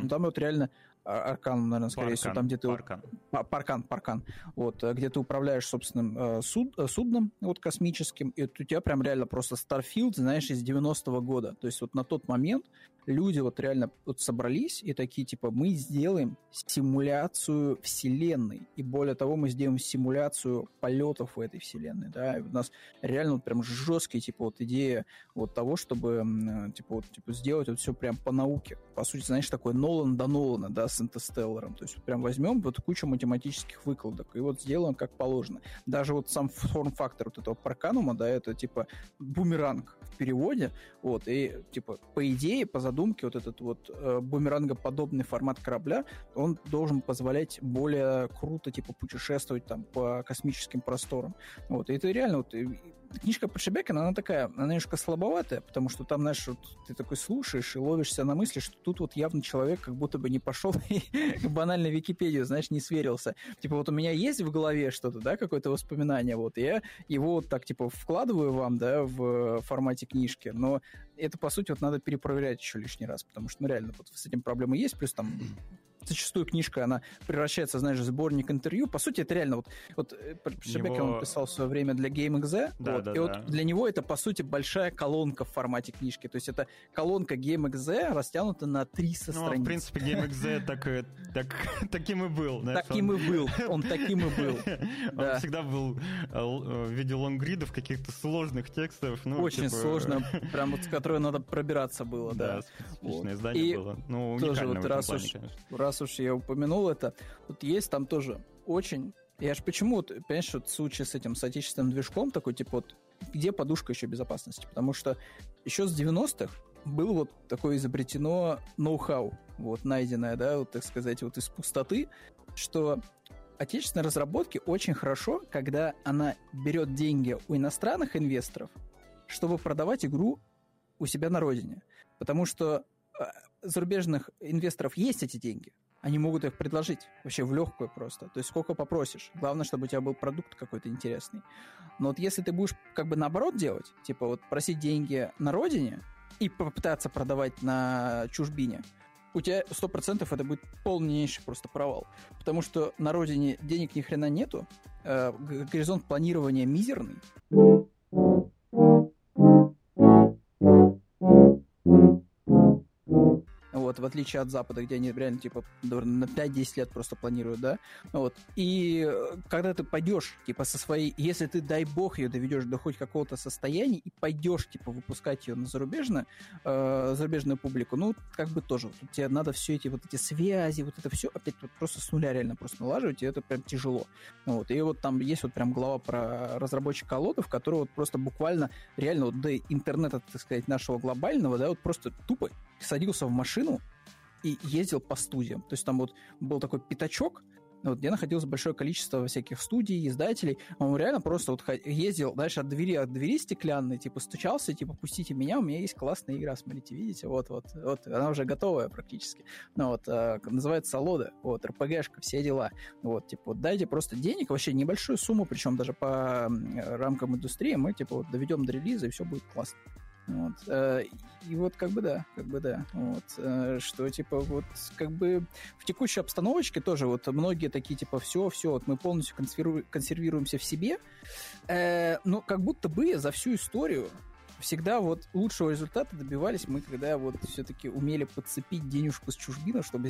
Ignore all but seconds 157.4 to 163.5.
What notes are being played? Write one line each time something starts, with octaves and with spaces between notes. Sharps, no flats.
D#3 G3 C4 E4 A4
G1 F2 D3 F#3
D#3 G3 A#3
D3 G3 C4 D#4
A1 A2 F#3 A3 C#4
G2 D3 F#3
C#2 C#3 F#3
F2 C#3 F#3
E2 C#3 F3 G#3
E2 C3 D#3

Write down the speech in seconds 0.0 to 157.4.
Но там вот реально а, Аркан, наверное, скорее всего, там где ты Паркан. Па- Паркан, паркан. Вот, э, где ты управляешь собственным э, суд- э, судном вот, космическим, и вот у тебя прям реально просто Starfield, знаешь, из 90-го года. То есть вот на тот момент люди вот реально вот собрались и такие, типа, мы сделаем симуляцию вселенной. И более того, мы сделаем симуляцию полетов в этой вселенной, да. И у нас реально вот прям жесткие, типа, вот идея вот того, чтобы, типа, вот, типа, сделать вот все прям по науке. По сути, знаешь, такой Нолан до Нолана, да, с Интерстелларом. То есть прям возьмем вот кучу математических выкладок и вот сделаем как положено. Даже вот сам форм-фактор вот этого парканума, да, это типа бумеранг в переводе, вот, и типа по идее, по задумке, вот этот вот э, бумеранго-подобный формат корабля, он должен позволять более круто, типа, путешествовать там по космическим просторам. Вот, и это реально вот... Книжка Подшибякина, она такая, она немножко слабоватая, потому что там, знаешь, вот ты такой слушаешь и ловишься на мысли, что тут вот явно человек как будто бы не пошел и банально Википедию, знаешь, не сверился. Типа вот у меня есть в голове что-то, да, какое-то воспоминание, вот, и я его вот так, типа, вкладываю вам, да, в формате книжки, но это, по сути, вот надо перепроверять еще лишний раз, потому что, ну, реально, вот с этим проблемы есть, плюс там зачастую книжка, она превращается, знаешь, в сборник интервью. По сути, это реально вот, вот э, Шебекин Него- он писал в свое время для GameXZ, Да, вот, да, и да. вот для него это, по сути, большая колонка в формате книжки. То есть это колонка GameXZ растянута на 300 Ну, страниц. в принципе, GameXZ так, э, так, таким и был. знаешь, таким он- и был. Он таким и был. Он Да. всегда был э, в виде лонгридов, каких-то сложных текстов. Ну, Очень типа, сложно, прям вот с которой надо пробираться было, Да, да. специфичное издание И было. Ну, тоже уникальное вот в этом раз плане, уж- конечно. раз уж я упомянул это, вот есть там тоже очень... Я ж почему, понимаешь, вот в случае с этим, с отечественным движком, такой, типа, вот, где подушка еще безопасности? Потому что еще с 90-х было вот такое изобретено ноу-хау, вот, найденное, да, вот, так сказать, вот из пустоты, что отечественные разработки очень хорошо, когда она берет деньги у иностранных инвесторов, чтобы продавать игру у себя на родине. Потому что э, зарубежных инвесторов есть эти деньги, они могут их предложить вообще в легкую просто. То есть сколько попросишь. Главное, чтобы у тебя был продукт какой-то интересный. Но вот если ты будешь как бы наоборот делать, типа вот просить деньги на родине и попытаться продавать на чужбине, у тебя сто процентов это будет полнейший просто провал. Потому что на родине денег ни хрена нету, э, горизонт планирования мизерный,